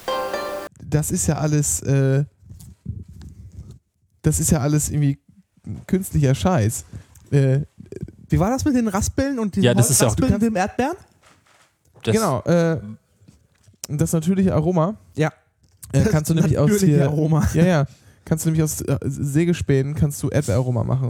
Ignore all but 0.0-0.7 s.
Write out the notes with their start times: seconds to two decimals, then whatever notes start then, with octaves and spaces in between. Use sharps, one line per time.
0.08 G3 D4 C5
0.34 D5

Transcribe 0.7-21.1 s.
das ist ja alles. Äh, das ist ja alles irgendwie künstlicher Scheiß. Äh, Wie war das mit den Raspeln und den Ja, das ist ja auch- Raspeln und dem Erdbeeren? das, genau. Das natürliche Aroma. Ja. Äh, kannst du nämlich aus hier, Aroma. Ja, ja. Kannst du nämlich aus äh, Sägespänen kannst du Erdbeeraroma machen.